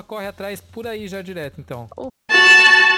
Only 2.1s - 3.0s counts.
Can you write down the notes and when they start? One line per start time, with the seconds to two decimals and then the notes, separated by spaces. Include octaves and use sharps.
2.31 F#4 A5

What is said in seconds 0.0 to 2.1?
corre atrás por aí já direto, então. O